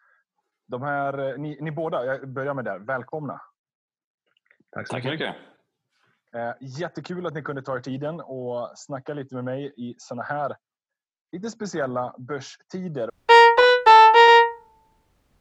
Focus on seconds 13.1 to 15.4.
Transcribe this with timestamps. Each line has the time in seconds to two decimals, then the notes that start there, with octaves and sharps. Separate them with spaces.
13.29 A#4
13.58 B4
13.87 A4
14.15 A#4